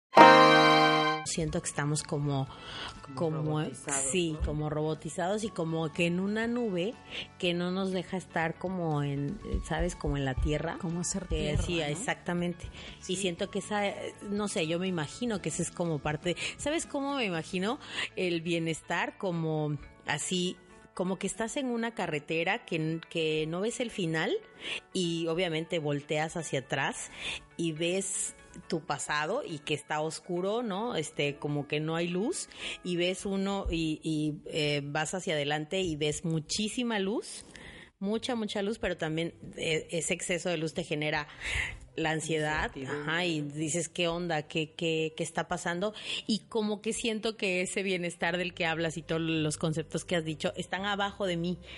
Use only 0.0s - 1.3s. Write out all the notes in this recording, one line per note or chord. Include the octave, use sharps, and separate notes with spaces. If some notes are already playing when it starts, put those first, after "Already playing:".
D#3 A#3 C4 G5 C6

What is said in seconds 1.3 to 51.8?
Siento que estamos como, como, sí, como robotizados y como que en una nube que no nos deja estar como en, ¿sabes? Como en la tierra. Como ser tierra, Sí, exactamente. Y siento que esa, no sé, yo me imagino que esa es como parte ¿Sabes cómo me imagino el bienestar como así como que estás en una carretera que, que, no ves el final y obviamente volteas hacia atrás y ves tu pasado y que está oscuro, ¿no? Este, como que no hay luz y ves uno y, y eh, vas hacia adelante y ves muchísima luz mucha, mucha luz, pero también eh, ese exceso de luz te genera la ansiedad, ajá, y dices qué onda, qué, qué, qué está pasando, y como que siento que ese bienestar del que hablas y todos los conceptos que has dicho están abajo de mí,